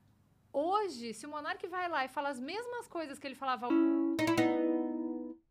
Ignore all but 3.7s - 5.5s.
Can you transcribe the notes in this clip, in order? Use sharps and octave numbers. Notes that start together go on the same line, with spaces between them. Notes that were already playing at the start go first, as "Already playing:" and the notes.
Already playing: C#4 E4
D#4
E4
B3 D#4